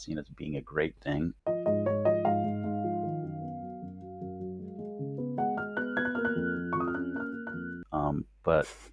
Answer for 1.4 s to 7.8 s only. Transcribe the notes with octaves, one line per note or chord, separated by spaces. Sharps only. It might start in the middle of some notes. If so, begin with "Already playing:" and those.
F3 D#5
G#2 D#5
G#2 C#5
F3 D#5
G#2 F5
G#2
G#2
F3
D#3
F#2
B3
F#3
F#2
F#3
F#2
F#3
G#3
G#3
C#3
B3
G#3 F#5
G#3 F6
B3 F#6
B3 G#6
F#6
A#3 F6
F#6
F2
F3
C#6
F2
D#6
F6
C#4 F#6
A#3 F#6
F6
A#3
F#6
F2